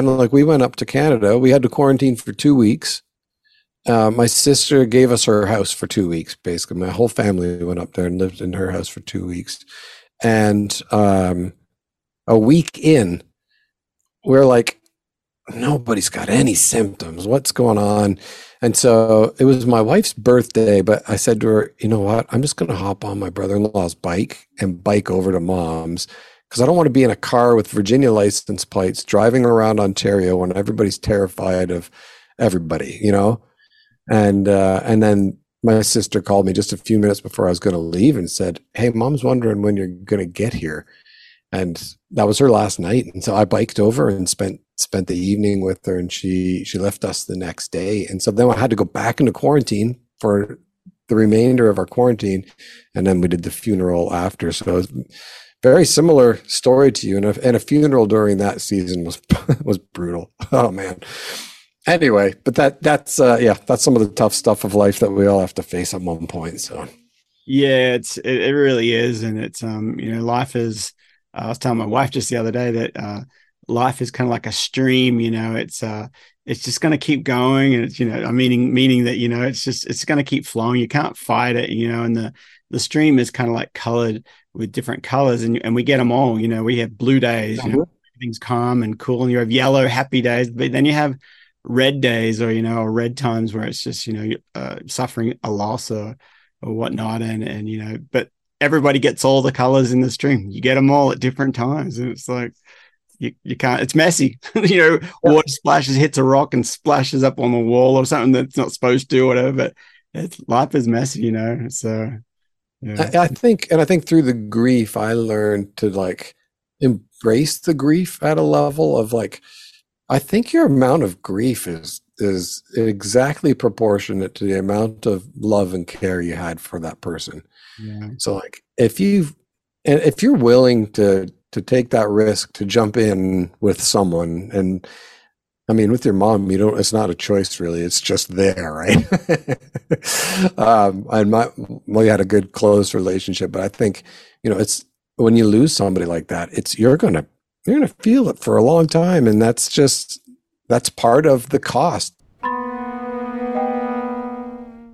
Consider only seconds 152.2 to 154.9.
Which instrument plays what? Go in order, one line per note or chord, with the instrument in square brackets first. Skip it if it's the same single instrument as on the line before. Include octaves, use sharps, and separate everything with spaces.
[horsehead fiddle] A#3 [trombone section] B3 [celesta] B5 C6 A6
[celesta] D#5 G5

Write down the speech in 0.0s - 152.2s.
Like we went up to Canada, we had to quarantine for two weeks. Uh, my sister gave us her house for two weeks. Basically, my whole family went up there and lived in her house for two weeks. And um, a week in, we're like, nobody's got any symptoms. What's going on? And so it was my wife's birthday, but I said to her, you know what? I'm just going to hop on my brother in law's bike and bike over to mom's because I don't want to be in a car with Virginia license plates driving around Ontario when everybody's terrified of everybody, you know. And uh, and then my sister called me just a few minutes before I was going to leave and said, "Hey, mom's wondering when you're going to get here." And that was her last night, and so I biked over and spent spent the evening with her, and she she left us the next day, and so then I had to go back into quarantine for the remainder of our quarantine, and then we did the funeral after. So very similar story to you, and a, and a funeral during that season was was brutal. Oh man. Anyway, but that that's uh, yeah, that's some of the tough stuff of life that we all have to face at one point. So yeah, it's it, it really is, and it's um you know life is. Uh, I was telling my wife just the other day that uh, life is kind of like a stream. You know, it's uh it's just going to keep going, and it's you know, I meaning meaning that you know it's just it's going to keep flowing. You can't fight it. You know, and the the stream is kind of like colored with different colors and, and we get them all you know we have blue days you know mm-hmm. everything's calm and cool and you have yellow happy days but then you have red days or you know or red times where it's just you know uh, suffering a loss or or whatnot and and you know but everybody gets all the colors in the stream. You get them all at different times and it's like you, you can't it's messy. You know water splashes hits a rock and splashes up on the wall or something that's not supposed to or whatever but it's life is messy you know so yeah. I, I, think, and I think through the grief, I learned to like embrace the grief at a level of like, I think your amount of grief is is exactly proportionate to the amount of love and care you had for that person. Yeah. So like if you and if you're willing to to take that risk to jump in with someone and I mean with your mom you don't it's not a choice really. It's just there right? Um and my we had a good close relationship but I think you know it's when you lose somebody like that it's you're going to you're going to feel it for a long time. And that's just that's part of the cost.